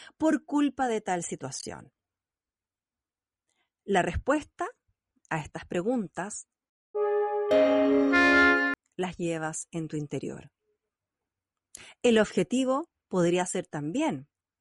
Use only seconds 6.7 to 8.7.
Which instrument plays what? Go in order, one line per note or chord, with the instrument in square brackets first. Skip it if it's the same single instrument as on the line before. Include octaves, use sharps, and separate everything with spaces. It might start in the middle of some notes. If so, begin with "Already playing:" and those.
[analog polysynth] G#4 D5
[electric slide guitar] C#4 C5 [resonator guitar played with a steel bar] D#5
[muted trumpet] F4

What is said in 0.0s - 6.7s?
por culpa de tal situación. La respuesta a estas preguntas